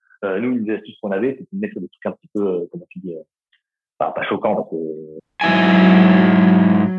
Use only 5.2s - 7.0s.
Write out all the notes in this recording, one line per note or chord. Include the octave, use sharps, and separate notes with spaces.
G#2 F#3 E4 G#5